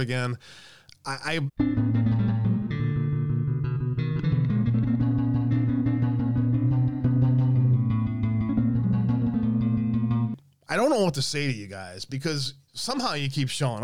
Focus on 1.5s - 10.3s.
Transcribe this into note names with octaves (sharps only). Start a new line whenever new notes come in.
A2 C4 D4
A2 B3 C#4
A2 A#3 C4
A2 A3 B3
G3 A3
A2
A#2 F#3 G#3
A#2
D3
A#2
A#2
A#2
A#2
B2
B2
B2
B2 D#3
B2
D3 E3
B2
A#2 G#3 A#3
A#2 A#3
A3 B3
A#2 A#3 C4 C#4
A#2 B3 C#4
A#2
A#2
A#2 C4 D4
A#2 B3 C#4
A#2 C4 D4
A#2 B3 C#4
A#2 A#3 C4
A#2 B3 C#4
B2 C4 D4
B2
B2
B2 B3 C#4
B2
B2
A2
A2
A2
A2
A2
A2
C#4
A#2 A#3 C4
A#2
F#3 G#3
A#2
A#2 A#3 C4
A#2 A#3
A3 B3
A#2
A#2
A#2
A#2
A#2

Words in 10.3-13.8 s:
I, I don't know what to say to you guys because somehow you keep showing